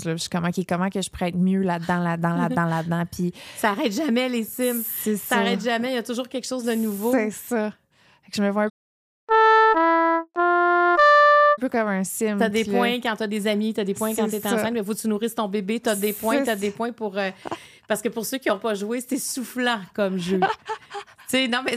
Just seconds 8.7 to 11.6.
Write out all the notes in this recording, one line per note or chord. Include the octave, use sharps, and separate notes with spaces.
A4
E4
F4
D5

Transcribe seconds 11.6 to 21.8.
peu comme un Sim. T'as des là- points quand t'as des amis, t'as des points quand t'es enceinte, mais faut que tu nourrisses ton bébé, t'as des points, t'as des points pour... euh, parce que pour ceux qui ont pas joué, c'est soufflant comme jeu. tu sais, non, mais